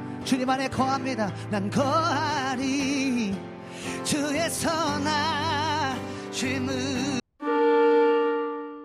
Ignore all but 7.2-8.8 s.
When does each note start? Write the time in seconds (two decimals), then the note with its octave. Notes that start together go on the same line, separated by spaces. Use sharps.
7.42 D4 A#4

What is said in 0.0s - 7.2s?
주님 안에 거합니다. 난 거하리. 주의 선하심을